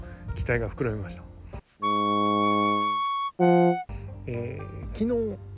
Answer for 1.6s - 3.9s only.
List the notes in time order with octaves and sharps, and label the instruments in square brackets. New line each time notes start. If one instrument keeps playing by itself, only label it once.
[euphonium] G#2 [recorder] C#6
[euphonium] F3 [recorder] F#5